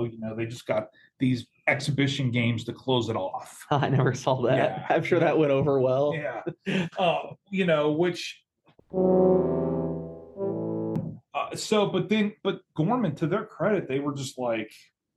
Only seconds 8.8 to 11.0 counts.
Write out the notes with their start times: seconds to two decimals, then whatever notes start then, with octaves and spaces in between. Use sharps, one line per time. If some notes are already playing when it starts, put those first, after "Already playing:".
8.93 E2 C3 E3 F#3
10.37 A2 E3 G3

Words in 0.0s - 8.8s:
you know they just got these exhibition games to close it off I never saw that. Yeah. I'm sure that went over well. yeah uh, you know which